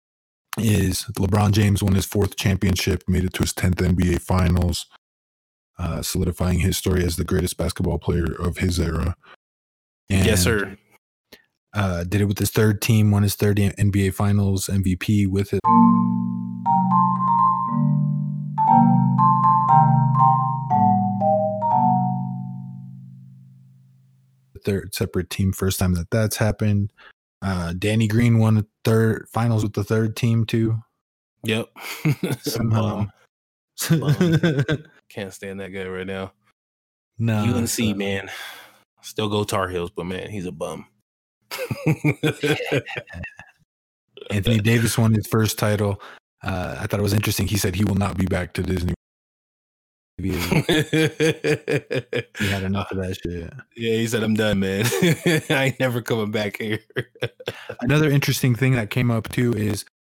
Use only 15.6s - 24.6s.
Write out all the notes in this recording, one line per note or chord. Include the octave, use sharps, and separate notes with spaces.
A#2 F#3 A#3 A5 C6
C3 F#3 A3 G5 A#5
A5 C6
C6
A#5
A5 C6
D3 G3 A#3
A5
C3 D#3 F#3 A#3 G5 A#5
A5 C6
A5 C6
C3 D#3 A3 G5 A#5
C6
G5 A#5
A2 G3 A#3 F#5 A5
D#5 G5
A#5
C3 F#3 A#3 F#5 A5